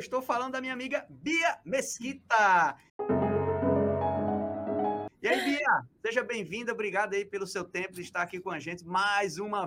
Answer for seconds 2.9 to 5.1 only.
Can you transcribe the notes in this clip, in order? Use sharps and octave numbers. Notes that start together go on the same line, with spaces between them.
G#4
F#2 C#3 G#3 A4
G#4
A4
A4
F#2 C#3 G#3 B4
D5
E5
G#5
G#2 G#3 D4 G#5
F#5
E5
E5
G#2 G#3 D4 E5
F#5
G#5